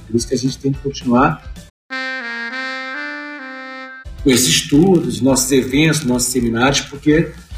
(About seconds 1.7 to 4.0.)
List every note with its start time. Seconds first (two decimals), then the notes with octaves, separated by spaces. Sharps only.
1.91 C4
2.21 A#3
2.50 C4
2.95 D4
3.39 C4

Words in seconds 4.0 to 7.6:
com esses estudos, nossos eventos, nossos seminários, porque